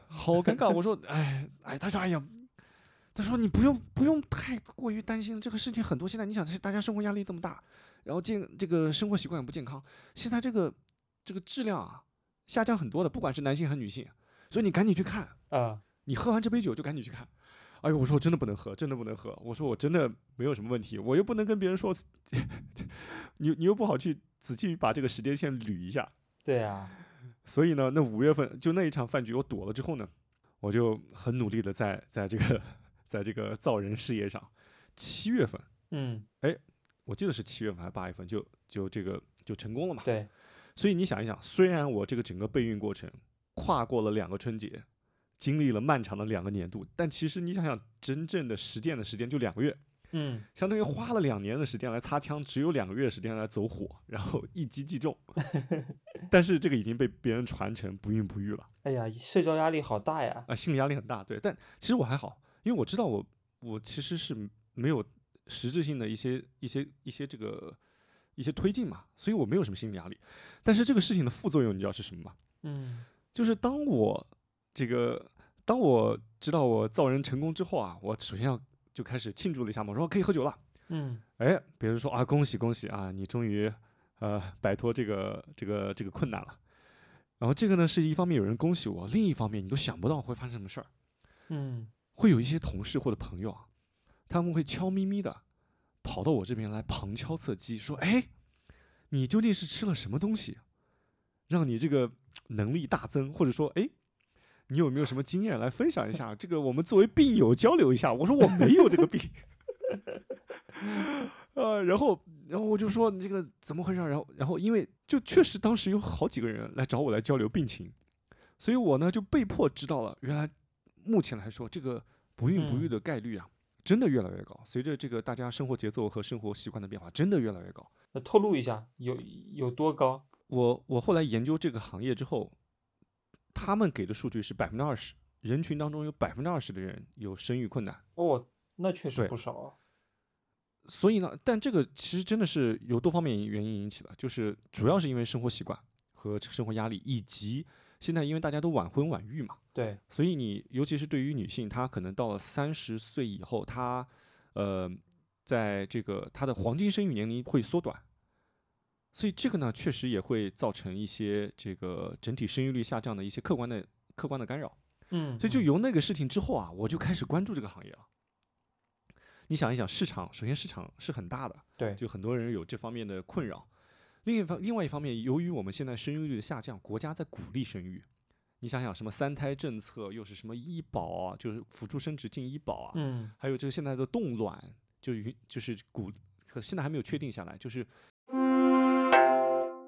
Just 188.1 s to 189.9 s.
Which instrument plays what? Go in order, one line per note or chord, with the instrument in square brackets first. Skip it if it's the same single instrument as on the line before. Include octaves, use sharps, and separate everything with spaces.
[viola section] C4 F4
[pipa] C3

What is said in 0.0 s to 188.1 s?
好尴尬。我说，哎哎，他说，哎呀，他说你不用不用太过于担心这个事情很多。现在你想，大家生活压力这么大，然后健这个生活习惯也不健康，现在这个这个质量啊下降很多的，不管是男性还是女性，所以你赶紧去看，啊，你喝完这杯酒就赶紧去看。哎呦，我说我真的不能喝，真的不能喝。我说我真的没有什么问题，我又不能跟别人说，你你又不好去仔细把这个时间线捋一下。对啊，所以呢，那五月份就那一场饭局，我躲了之后呢，我就很努力的在在这个在这个造人事业上，七月份，嗯，哎我记得是七月份还是八月份，就就这个就成功了嘛。对，所以你想一想，虽然我这个整个备孕过程跨过了两个春节，经历了漫长的两个年度，但其实你想想，真正的实践的时间就两个月，嗯，相当于花了两年的时间来擦枪，只有两个月时间来走火，然后一击即中。但是这个已经被别人传承不孕不育了。哎呀，社交压力好大呀！啊，心理压力很大，对。但其实我还好，因为我知道我我其实是没有实质性的一些一些一些这个一些推进嘛，所以我没有什么心理压力。但是这个事情的副作用，你知道是什么吗？嗯就是当我这个当我知道我造人成功之后啊，我首先要就开始庆祝了一下嘛，我说可以喝酒了。嗯哎，别人说啊，恭喜恭喜啊，你终于呃摆脱这个这个这个困难了。然后这个呢是一方面有人恭喜我，另一方面你都想不到会发生什么事儿。嗯会有一些同事或者朋友啊，他们会悄咪咪的跑到我这边来旁敲侧击，说：“哎，你究竟是吃了什么东西，让你这个能力大增？或者说，哎，你有没有什么经验来分享一下？这个我们作为病友交流一下。”我说：“我没有这个病。”呃，然后，然后我就说：“你这个怎么回事？”然后，然后因为就确实当时有好几个人来找我来交流病情，所以我呢就被迫知道了，原来目前来说，这个不孕不育的概率啊，真的越来越高。随着这个大家生活节奏和生活习惯的变化，真的越来越高。那透露一下，有有多高？我我后来研究这个行业之后，他们给的数据是百分之二十，人群当中有百分之二十的人有生育困难。哦，那确实不少啊。所以呢，但这个其实真的是由多方面原因引起的，就是主要是因为生活习惯和生活压力，以及现在因为大家都晚婚晚育嘛，对，所以你尤其是对于女性，她可能到了三十岁以后，她呃，在这个她的黄金生育年龄会缩短，所以这个呢，确实也会造成一些这个整体生育率下降的一些客观的客观的干扰。嗯，所以就由那个事情之后啊，我就开始关注这个行业了。你想一想，市场首先市场是很大的，对，就很多人有这方面的困扰。另一方另外一方面，由于我们现在生育率的下降，国家在鼓励生育。你想想，什么三胎政策，又是什么医保啊，就是辅助生殖进医保啊，嗯还有这个现在的冻卵，就允就是鼓，可现在还没有确定下来，就是